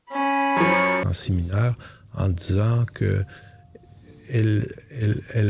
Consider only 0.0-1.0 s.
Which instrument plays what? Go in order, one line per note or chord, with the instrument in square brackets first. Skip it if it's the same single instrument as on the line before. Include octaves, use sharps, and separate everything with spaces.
[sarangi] C#4 [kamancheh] B5
[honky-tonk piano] F#2 F3 [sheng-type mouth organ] C#5